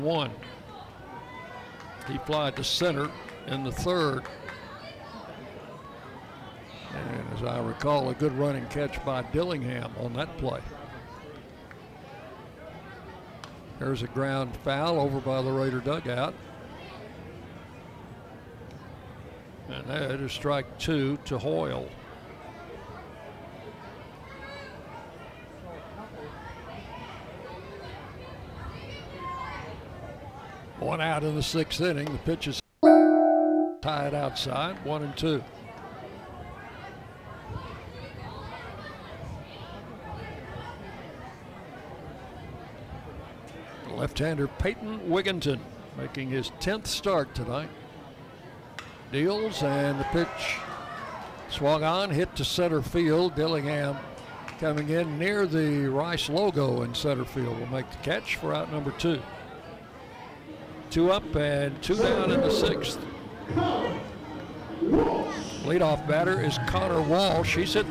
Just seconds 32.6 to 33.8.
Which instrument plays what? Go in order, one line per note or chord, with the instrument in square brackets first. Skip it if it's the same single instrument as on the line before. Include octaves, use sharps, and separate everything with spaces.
[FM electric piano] D#4 F4 D5 E5 F#5 G5